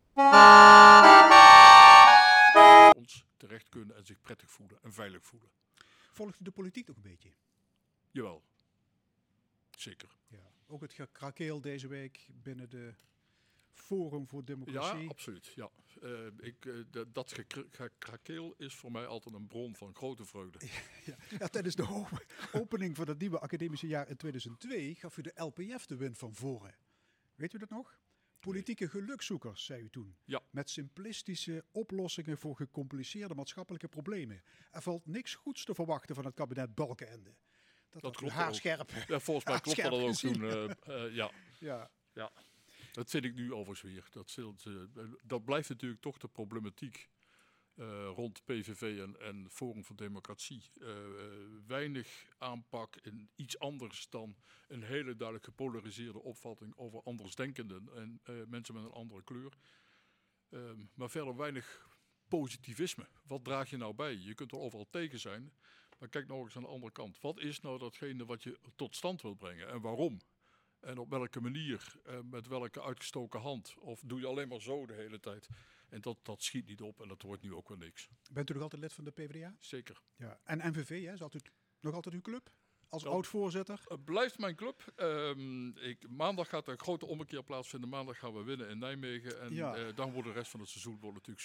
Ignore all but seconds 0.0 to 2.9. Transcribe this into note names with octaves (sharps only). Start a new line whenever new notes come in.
C#4
G#3 D5 A5 F6
D#4 E4 G4 A5 B5 F6
D5 G5 A5 A#5 C#6
F#5 G#5
E4 G#4 D#5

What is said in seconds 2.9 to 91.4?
ons terecht kunnen en zich prettig voelen en veilig voelen. Volgt u de politiek nog een beetje? Jawel. Zeker. Ja. Ook het gekrakeel deze week binnen de Forum voor Democratie. Ja, absoluut. Ja. Eh, ik, eh, dat- dat gekra- gekrakeel is voor mij altijd een bron van grote vreugde. Ja. Ja, tijdens de op- opening van het nieuwe academische jaar in 2002 gaf u de LPF de win van voren. Weet u dat nog? Politieke gelukzoekers, zei u toen. Ja. Met simplistische oplossingen voor gecompliceerde maatschappelijke problemen. Er valt niks goeds te verwachten van het kabinet Balkenende. Dat, Dat klopt haarscherp. Ja, volgens mij klopt dat ook toen. eh, eh, ja. Ja. Ja, dat vind ik nu overigens weer. Dat, eh, dat blijft natuurlijk toch de problematiek eh, rond PVV en, en Forum voor Democratie. Eh, eh, weinig aanpak in iets anders dan een hele duidelijk gepolariseerde opvatting over andersdenkenden en mensen met een andere kleur. Ehm, maar verder weinig positivisme. Wat draag je nou bij? Je kunt er overal tegen zijn, maar kijk nou eens aan de andere kant. Wat is nou datgene wat je tot stand wil brengen en waarom? En op welke manier, eh, met welke uitgestoken hand? Of doe je alleen maar zo de hele tijd? En dat, dat schiet niet op en dat wordt nu ook wel niks. Bent u nog altijd lid van de PvdA? Zeker. Ja. En NVV, hè? is altijd, nog altijd uw club? Als oud-voorzitter? Het blijft mijn club. Ehm, ik, maandag gaat er een grote ommekeer plaatsvinden. Maandag gaan we winnen in Nijmegen. En Ja. eh, dan wordt de rest van het seizoen wordt natuurlijk